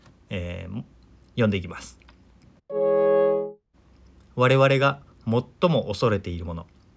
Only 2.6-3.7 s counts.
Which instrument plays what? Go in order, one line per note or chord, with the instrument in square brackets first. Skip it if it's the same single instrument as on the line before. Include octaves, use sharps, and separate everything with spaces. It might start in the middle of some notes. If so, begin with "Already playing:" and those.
[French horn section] E3 G#3 G#4 C#5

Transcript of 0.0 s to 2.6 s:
えー、読んでいきます。